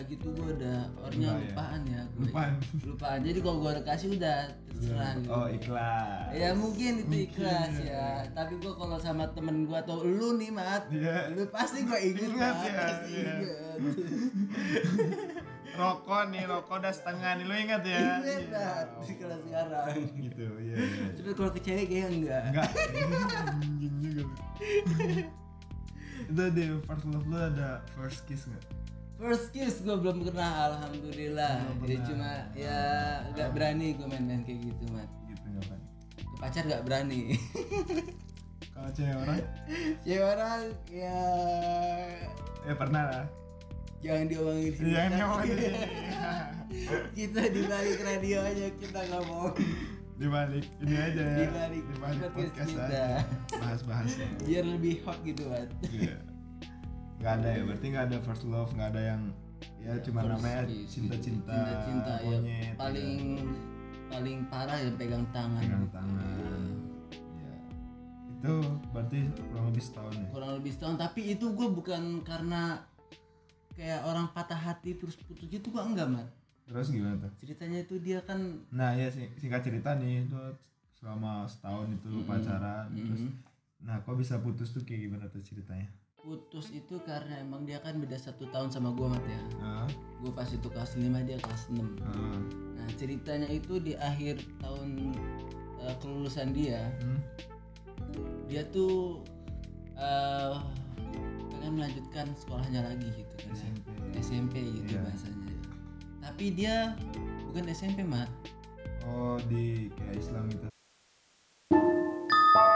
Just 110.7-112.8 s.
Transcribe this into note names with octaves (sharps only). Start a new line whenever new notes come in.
D#4 F4 A5
D#6 A6
E5 A5 C#6